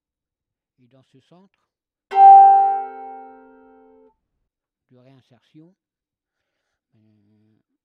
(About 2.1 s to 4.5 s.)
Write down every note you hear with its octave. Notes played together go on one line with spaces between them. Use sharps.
C4 G4 A4 A#4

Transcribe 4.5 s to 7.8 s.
de réinsertion, ben,